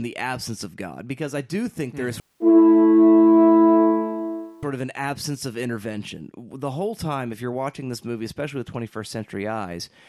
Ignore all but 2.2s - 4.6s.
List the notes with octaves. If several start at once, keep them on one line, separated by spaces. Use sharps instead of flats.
A3 E4